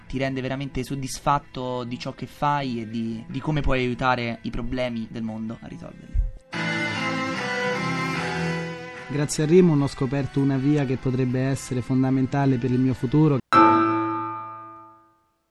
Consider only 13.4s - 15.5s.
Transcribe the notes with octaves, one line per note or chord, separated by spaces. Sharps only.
A2 E6